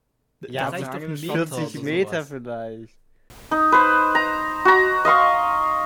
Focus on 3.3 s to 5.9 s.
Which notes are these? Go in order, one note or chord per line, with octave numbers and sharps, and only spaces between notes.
D#4
B4 C5
A#5
F#4 A#5
D#5 F5 C6 C#6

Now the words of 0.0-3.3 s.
Ja, da reicht eine doch ein Angel ist Meter 40 oder Meter vielleicht.